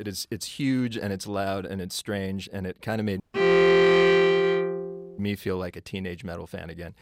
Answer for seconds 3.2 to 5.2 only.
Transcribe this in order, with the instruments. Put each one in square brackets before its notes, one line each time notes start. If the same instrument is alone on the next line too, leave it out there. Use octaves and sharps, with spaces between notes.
[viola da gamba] F3 G4